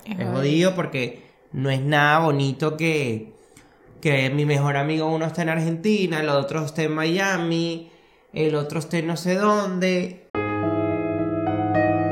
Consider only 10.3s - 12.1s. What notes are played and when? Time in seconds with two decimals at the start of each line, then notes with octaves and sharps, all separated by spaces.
10.34 G#2 G#4
10.63 E3 E5
10.91 G#2 E5
11.18 E3 E5
11.46 G#2 F#5
11.74 E3 D#5